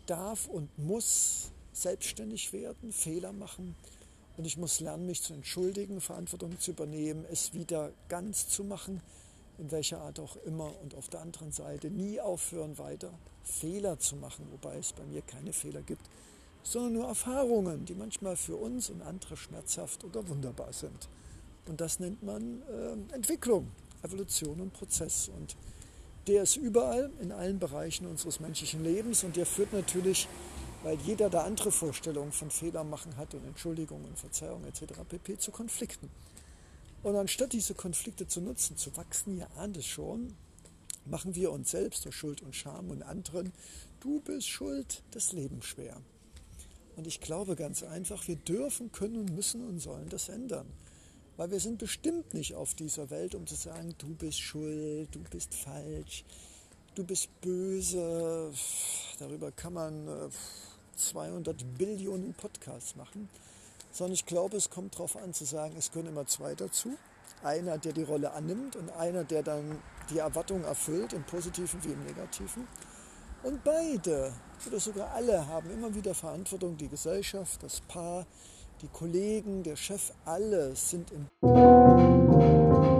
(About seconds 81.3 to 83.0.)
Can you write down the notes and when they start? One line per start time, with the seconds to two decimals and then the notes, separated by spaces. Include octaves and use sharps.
81.43 E2 B2 B3
81.55 B3
81.64 C4
81.85 E2 C3 F3 C4
82.28 D#2 D#3
82.71 F#2 D#3 C4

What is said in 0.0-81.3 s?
darf und muss selbstständig werden, Fehler machen und ich muss lernen, mich zu entschuldigen, Verantwortung zu übernehmen, es wieder ganz zu machen, in welcher Art auch immer. Und auf der anderen Seite nie aufhören, weiter Fehler zu machen, wobei es bei mir keine Fehler gibt, sondern nur Erfahrungen, die manchmal für uns und andere schmerzhaft oder wunderbar sind. Und das nennt man äh, Entwicklung, Evolution und Prozess. Und der ist überall in allen Bereichen unseres menschlichen Lebens und der führt natürlich weil jeder da andere Vorstellungen von Fehler machen hat und Entschuldigung und Verzeihung etc. pp. zu Konflikten. Und anstatt diese Konflikte zu nutzen, zu wachsen, ihr ahnt es schon, machen wir uns selbst durch Schuld und Scham und anderen, du bist schuld, das Leben schwer. Und ich glaube ganz einfach, wir dürfen, können und müssen und sollen das ändern. Weil wir sind bestimmt nicht auf dieser Welt, um zu sagen, du bist schuld, du bist falsch, du bist böse. Darüber kann man äh, 200 Billionen Podcasts machen, sondern ich glaube, es kommt darauf an zu sagen, es können immer zwei dazu. Einer, der die Rolle annimmt und einer, der dann die Erwartung erfüllt, im positiven wie im negativen. Und beide oder sogar alle haben immer wieder Verantwortung. Die Gesellschaft, das Paar, die Kollegen, der Chef, alle sind im